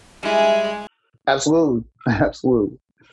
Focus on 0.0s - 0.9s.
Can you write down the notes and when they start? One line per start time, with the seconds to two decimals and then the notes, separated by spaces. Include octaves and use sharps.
0.23 G3 G#3 E4 G#4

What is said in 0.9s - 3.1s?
Absolutely. Absolutely.